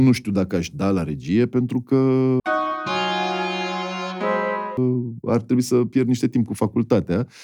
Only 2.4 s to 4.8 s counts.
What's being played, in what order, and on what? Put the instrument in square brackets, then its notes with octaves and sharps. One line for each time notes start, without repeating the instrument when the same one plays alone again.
[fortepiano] D#4 F#5 [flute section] C#6
[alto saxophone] F#3 [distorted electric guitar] F4 [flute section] G#5
[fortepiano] G#3 [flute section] C5 B5 E6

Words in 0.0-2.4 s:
Nu știu dacă aș da la regie, pentru că